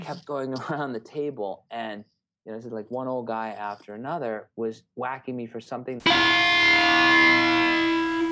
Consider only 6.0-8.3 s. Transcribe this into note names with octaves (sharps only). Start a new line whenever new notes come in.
E4 F5